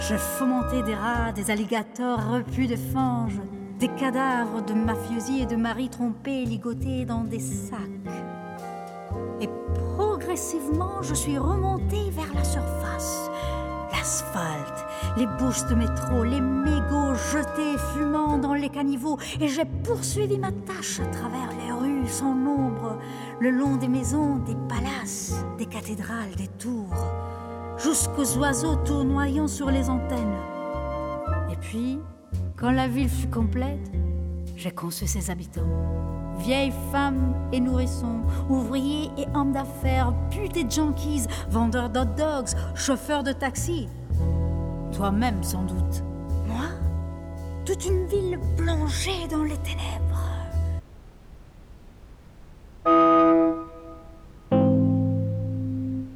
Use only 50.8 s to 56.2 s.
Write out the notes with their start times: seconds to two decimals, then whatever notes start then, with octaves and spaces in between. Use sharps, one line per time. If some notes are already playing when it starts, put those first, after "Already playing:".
52.86 E3 E4 D#6
54.51 G#2 E3 C4